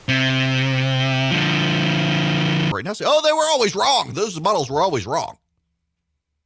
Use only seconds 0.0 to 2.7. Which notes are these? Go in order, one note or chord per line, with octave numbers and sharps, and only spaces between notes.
C3
D3 F3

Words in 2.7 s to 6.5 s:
right now say, oh, they were always wrong. Those models were always wrong.